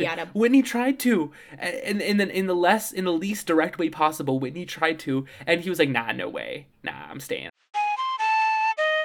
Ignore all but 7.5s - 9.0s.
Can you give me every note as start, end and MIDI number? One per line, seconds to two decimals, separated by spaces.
7.75 7.97 80
7.97 8.16 84
8.19 8.71 81
8.78 9.01 75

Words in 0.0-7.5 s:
yada, yada. Whitney tried to, and in the in the less in the least direct way possible. Whitney tried to, and he was like, "Nah, no way. Nah, I'm staying.